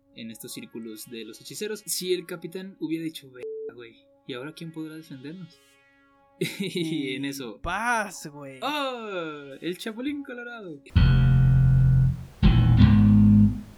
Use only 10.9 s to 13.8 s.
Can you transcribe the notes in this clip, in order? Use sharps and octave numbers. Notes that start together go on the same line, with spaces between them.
F1 D#2
E1 A#1 D#3 E3
G#1 F2 G#2 B3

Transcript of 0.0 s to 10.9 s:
en estos círculos de los hechiceros. Si el capitán hubiera dicho, "Verga, güey, ¿y ahora quién podrá defendernos? Y en eso, Paz, güey. ¡Oh! El Chapulín Colorado.